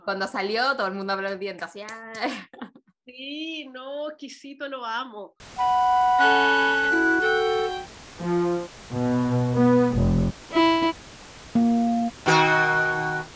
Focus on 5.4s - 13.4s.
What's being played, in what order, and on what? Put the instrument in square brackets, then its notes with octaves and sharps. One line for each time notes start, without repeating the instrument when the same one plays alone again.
[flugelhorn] F#5 [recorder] B5
[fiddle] C#4 A4 [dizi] F#6
[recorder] E4 [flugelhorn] F#4
[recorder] A4 [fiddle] G5
[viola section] F3
[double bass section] B2
B3
F1
[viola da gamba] E4
[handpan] A#3
[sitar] B2 D#3 F#4